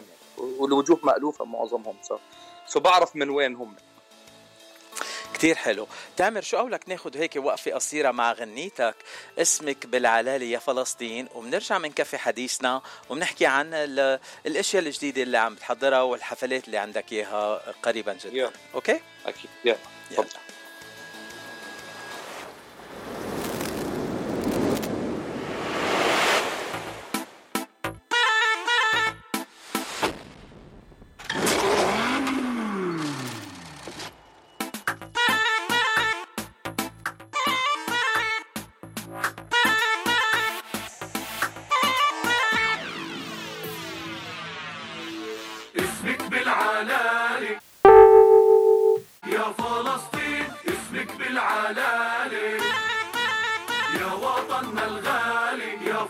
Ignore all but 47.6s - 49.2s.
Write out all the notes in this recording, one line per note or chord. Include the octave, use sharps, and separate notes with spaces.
G4 A4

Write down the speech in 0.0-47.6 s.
يعني والوجوه مألوفة معظمهم so so بعرف من وين هم. كتير حلو. تامر شو قولك ناخد هيك وقفة قصيرة مع غنيتك؟ اسمك بالعلالي يا فلسطين وبنرجع منكفي حديثنا وبنحكي عن ال- الأشياء الجديدة اللي عم بتحضرها والحفلات اللي عندك إياها قريبا جدا. يلا. okay؟ أكيد. يلا. يلا. تفضل بالعلالي